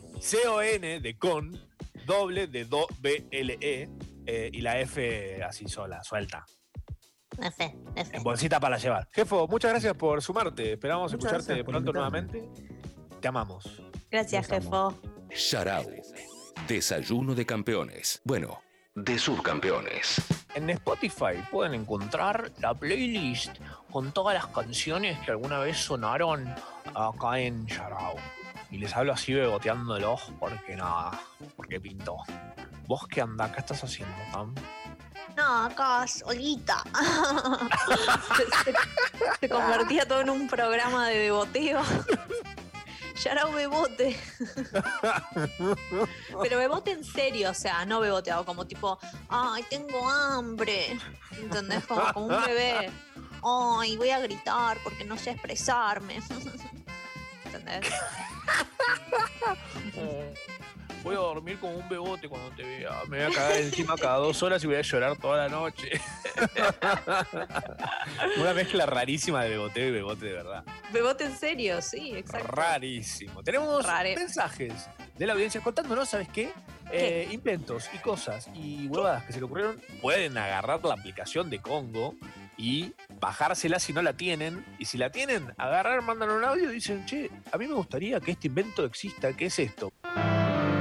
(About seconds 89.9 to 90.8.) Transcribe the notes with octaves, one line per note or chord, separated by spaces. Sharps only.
F4
G#2 E3 G3 E4
D4
G2 D3 F3 D#4